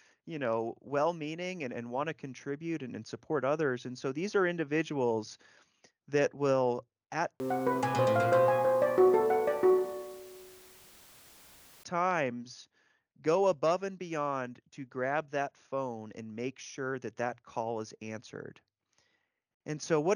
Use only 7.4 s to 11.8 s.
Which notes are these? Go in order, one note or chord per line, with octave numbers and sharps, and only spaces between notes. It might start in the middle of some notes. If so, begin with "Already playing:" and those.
Already playing: C3
F#5
B4
C3 G#5
B2 C5
A2
A#2 F5
B2 C5
G#5
C5
D5
F#4
A4
F#5
D5
F#4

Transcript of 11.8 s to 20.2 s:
times go above and beyond to grab that phone and make sure that that call is answered. And so, what